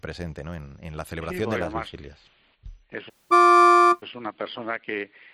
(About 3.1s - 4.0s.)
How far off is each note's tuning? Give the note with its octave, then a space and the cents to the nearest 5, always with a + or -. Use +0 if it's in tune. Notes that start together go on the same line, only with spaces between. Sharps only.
F4 +15 D6 -5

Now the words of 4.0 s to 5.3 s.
es una persona que